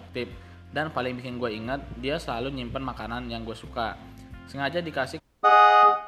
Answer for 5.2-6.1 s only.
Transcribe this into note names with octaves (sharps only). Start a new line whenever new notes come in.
G#4 D#5 F#5 D#6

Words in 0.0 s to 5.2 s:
aktif. Dan paling bikin gue inget, dia selalu nyimpen makanan yang gue suka. Sengaja dikasih